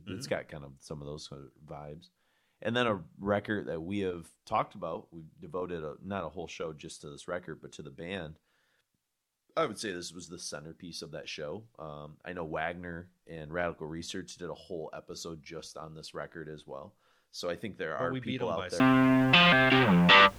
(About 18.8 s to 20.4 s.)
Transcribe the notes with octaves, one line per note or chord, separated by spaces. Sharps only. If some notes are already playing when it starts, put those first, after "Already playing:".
Already playing: C3
F3
C3
C3
F2
G2